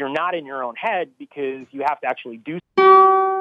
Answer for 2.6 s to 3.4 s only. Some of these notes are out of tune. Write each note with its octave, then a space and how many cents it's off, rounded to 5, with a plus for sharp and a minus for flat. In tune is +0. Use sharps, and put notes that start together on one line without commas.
G4 -40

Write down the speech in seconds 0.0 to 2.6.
you're not in your own head because you have to actually do